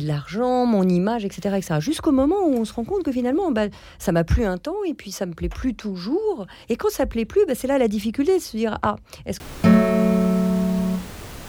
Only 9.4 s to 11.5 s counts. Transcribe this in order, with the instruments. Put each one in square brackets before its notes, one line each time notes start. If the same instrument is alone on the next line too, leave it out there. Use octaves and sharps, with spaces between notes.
[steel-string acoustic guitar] F#3 A3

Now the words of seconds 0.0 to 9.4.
de l'argent, mon image, etc. etc. Jusqu'au moment où on se rend compte que finalement, bah, ça m'a plu un temps, et puis ça me plaît plus toujours. Et quand ça plaît plus, bah, c'est là la difficulté de se dire ah, est-ce